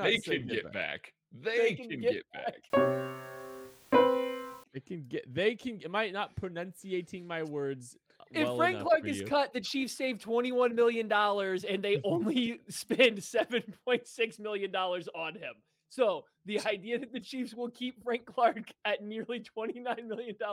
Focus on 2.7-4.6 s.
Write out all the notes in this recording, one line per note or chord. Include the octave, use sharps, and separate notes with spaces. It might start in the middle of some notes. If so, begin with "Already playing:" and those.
C3 C#5
C4 B4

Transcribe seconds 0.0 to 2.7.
they say can give get back. They, can, get, back.